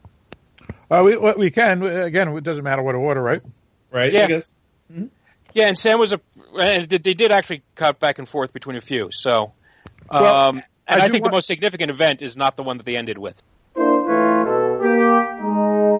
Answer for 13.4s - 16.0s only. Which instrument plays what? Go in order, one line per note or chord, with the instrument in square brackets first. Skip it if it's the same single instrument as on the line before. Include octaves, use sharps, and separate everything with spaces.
[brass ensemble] A#3 D4 E4 C5
E3 A3 E4 F4 B4 C#5
B2 A4
A#3 G4
G#3 D#4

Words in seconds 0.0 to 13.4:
Uh, we we we can again. It doesn't matter what order, right? Right. Yeah. I guess. Yeah, and Sam was a. And they they did actually cut back and forth between a few. So. Well, Um, and I I, think want- the most significant event is not the one that they ended with.